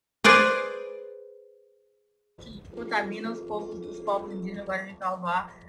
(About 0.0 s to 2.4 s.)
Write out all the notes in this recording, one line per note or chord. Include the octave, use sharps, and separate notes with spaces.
G#4 B4 C5 D5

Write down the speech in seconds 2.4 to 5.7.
que contamina os povos, os povos indígenas Guarani Calvá,